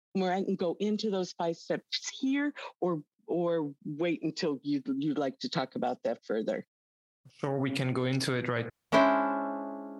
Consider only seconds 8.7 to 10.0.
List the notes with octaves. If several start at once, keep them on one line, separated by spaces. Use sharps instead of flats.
G#3 C#4 D4 E4 C5 E5